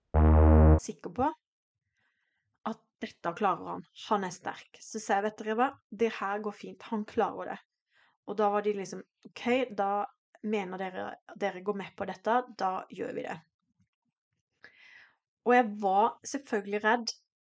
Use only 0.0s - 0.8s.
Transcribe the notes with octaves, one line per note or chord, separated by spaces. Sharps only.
D#2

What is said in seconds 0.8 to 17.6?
sikker på dette klarer han. Han er sterk. Så sa jeg, vet dere hva, det her går fint. Han klarer det. Og da var de liksom OK, da mener dere dere går med på dette, da gjør vi det. Og jeg var selvfølgelig redd.